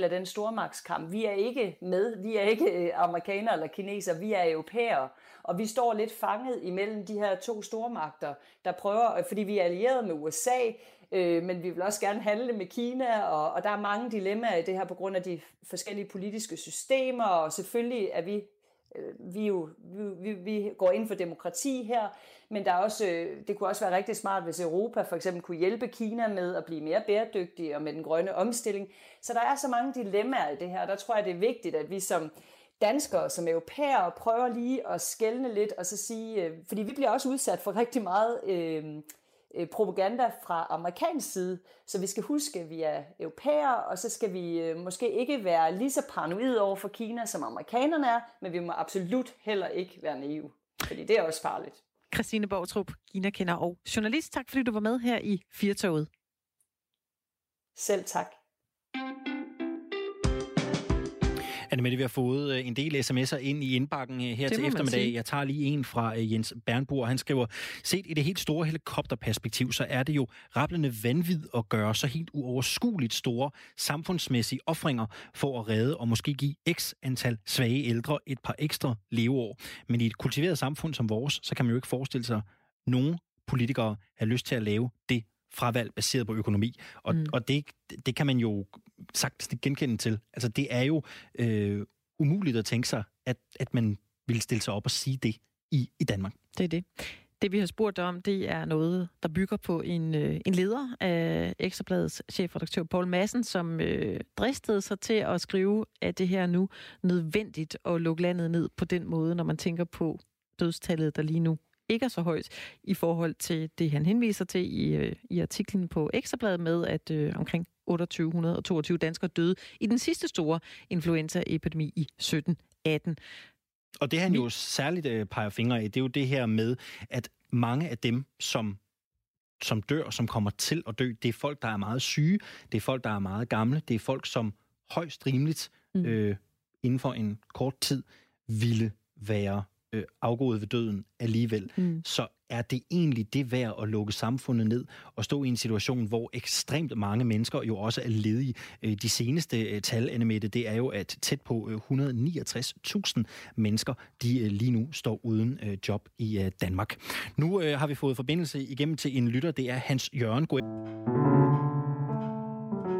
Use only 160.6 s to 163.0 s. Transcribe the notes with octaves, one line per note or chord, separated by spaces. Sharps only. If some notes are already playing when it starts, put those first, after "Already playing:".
Already playing: A2
B2
D3
C#3
B2
D3
A3
G3
A3
F#3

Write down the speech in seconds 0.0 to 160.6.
af den stormagtskamp. Vi er ikke med, vi er ikke øh, amerikanere eller kineser, vi er europæere. Og vi står lidt fanget imellem de her to stormagter, der prøver, øh, fordi vi er allieret med USA, øh, men vi vil også gerne handle med Kina, og, og der er mange dilemmaer i det her på grund af de forskellige politiske systemer, og selvfølgelig er vi Øh, vi, jo, vi, vi går ind for demokrati her, men der er også, øh, det kunne også være rigtig smart, hvis Europa for eksempel kunne hjælpe Kina med at blive mere bæredygtig og med den grønne omstilling. Så der er så mange dilemmaer i det her, der tror jeg, det er vigtigt, at vi som danskere, som europæere, prøver lige at skælne lidt og så sige, øh, fordi vi bliver også udsat for rigtig meget øh, propaganda fra amerikansk side, så vi skal huske, at vi er europæere, og så skal vi øh, måske ikke være lige så paranoid over for Kina, som amerikanerne er, men vi må absolut heller ikke være naive, fordi det er også farligt. Christine Borgtrup, Kina-kender og journalist. Tak fordi du var med her i Firtoget. Selv tak. Annemette, vi har fået øh, en del sms'er ind i indbakken øh, her til eftermiddag. Jeg tager lige en fra øh, Jens Bernburg. Han skriver, set i det helt store helikopterperspektiv, så er det jo rappelende vanvid at gøre så helt uoverskueligt store samfundsmæssige offringer for at redde og måske give x antal svage ældre et par ekstra leveår. Men i et kultiveret samfund som vores, så kan man jo ikke forestille sig, nogen politikere har lyst til at lave det fravalg baseret på økonomi. Og, mm. og det, det kan man jo sagtens genkende til. Altså, det er jo øh, umuligt at tænke sig, at, at man vil stille sig op og sige det i, i Danmark. Det er det. Det vi har spurgt om, det er noget, der bygger på en, øh, en leder af Ekstrabladets chefredaktør Paul Madsen, som øh, dristede sig til at skrive, at det her nu nødvendigt at lukke landet ned på den måde, når man tænker på dødstallet, der lige nu ikke er så højt i forhold til det, han henviser til i, øh, i artiklen på Ekstrabladet med, at øh, omkring 2822 danskere døde i den sidste store influenzaepidemi i 1718. Og det han jo særligt øh, peger fingre af, det er jo det her med, at mange af dem, som som dør, som kommer til at dø, det er folk, der er meget syge, det er folk, der er meget gamle, det er folk, som højst rimeligt mm. øh, inden for en kort tid ville være øh, afgået ved døden alligevel, mm. så er det egentlig det værd at lukke samfundet ned og stå i en situation, hvor ekstremt mange mennesker jo også er ledige. Øh, de seneste øh, tal, Annemette, det er jo, at tæt på 169.000 øh, mennesker, de lige nu står uden job i Danmark. Nu har vi fået forbindelse igennem til en lytter, det er Hans Jørgen. God